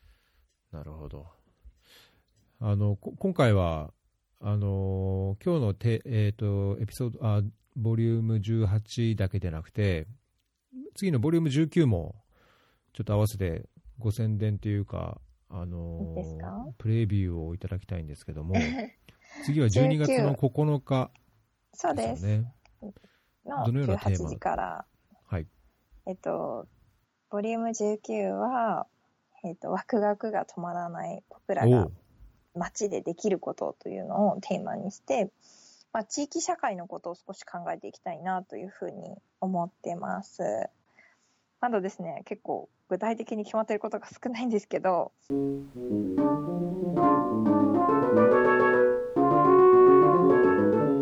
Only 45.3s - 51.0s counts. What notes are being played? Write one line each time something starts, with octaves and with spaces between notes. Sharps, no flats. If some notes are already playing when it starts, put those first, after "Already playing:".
Already playing: C#3
B2
G#2
F#2
C#3 D4
D3
F3
F3
F#3
F3
D3
F4
C#3 D4
B2
A2
G#2 D4
C#4
F4
C#3 A4
B2 B4
A2 B4 D5
B2
A4 C#5
A4 C#5
A4 C#5
B4
C#3 F4
D3 F4
C#3 F#4
F#4
B2 F#4
C#3 F#4
D3 F4
F3
F#4
C#3
A4 C#5
B2
F#2 A4 C#5
G#2 B4
A2 A4
D3
C#3